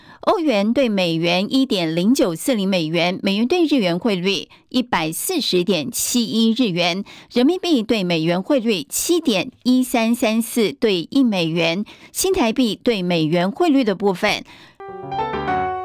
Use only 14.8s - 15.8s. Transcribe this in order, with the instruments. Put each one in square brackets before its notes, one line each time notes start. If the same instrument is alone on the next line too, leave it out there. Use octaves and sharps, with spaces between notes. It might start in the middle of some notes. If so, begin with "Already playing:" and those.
Already playing: [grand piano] G4 G5
F#3
C#3
G5
B3 A4 A5
D2 G4 G5
F#2 F#4 F#5